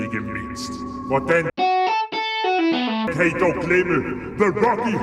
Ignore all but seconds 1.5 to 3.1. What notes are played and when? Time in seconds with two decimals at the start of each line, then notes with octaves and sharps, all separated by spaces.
1.59 F#4
1.87 A4
2.13 A4
2.44 F#4
2.59 E4
2.73 B3
2.88 A3